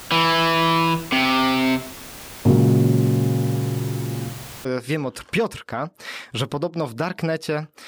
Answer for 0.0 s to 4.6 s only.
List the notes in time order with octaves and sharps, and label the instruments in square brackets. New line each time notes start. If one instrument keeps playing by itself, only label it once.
[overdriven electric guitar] E3
C3
[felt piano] A#2 C#3 F#3 G#3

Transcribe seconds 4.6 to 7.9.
wiem od Piotrka, że podobno w Darknecie